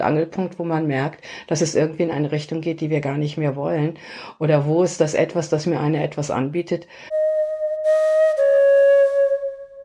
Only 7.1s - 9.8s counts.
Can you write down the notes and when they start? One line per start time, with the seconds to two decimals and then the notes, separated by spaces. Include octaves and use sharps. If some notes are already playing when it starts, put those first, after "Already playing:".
Already playing: D#5
7.84 D#5
8.37 C#5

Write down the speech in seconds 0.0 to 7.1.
Angelpunkt, wo man merkt, dass es irgendwie in eine Richtung geht, die wir gar nicht mehr wollen? Oder wo ist das etwas, das mir eine etwas anbietet,